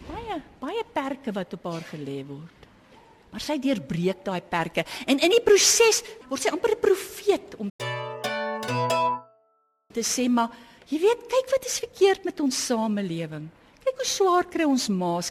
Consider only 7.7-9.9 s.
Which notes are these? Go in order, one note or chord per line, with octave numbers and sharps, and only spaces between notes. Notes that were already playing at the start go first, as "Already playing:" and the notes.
B2 A4 D5
A3 D5 F#5
F#5
B2 B4 E5
B4 E5